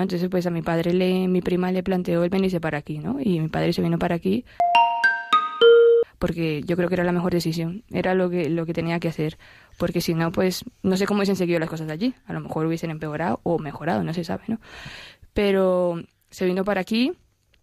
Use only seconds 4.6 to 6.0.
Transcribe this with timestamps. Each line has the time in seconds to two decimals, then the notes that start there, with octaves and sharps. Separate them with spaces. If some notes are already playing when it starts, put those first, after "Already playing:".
Already playing: F5
4.75 A#5
5.04 G6
5.33 D#6
5.61 A#4